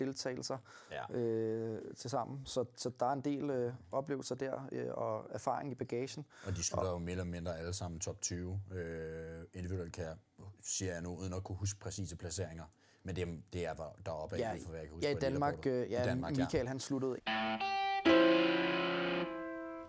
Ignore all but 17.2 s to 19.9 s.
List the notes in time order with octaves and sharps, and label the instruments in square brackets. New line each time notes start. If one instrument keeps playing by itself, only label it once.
[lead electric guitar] A2
G4
[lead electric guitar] F3 C#4 [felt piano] E4 C5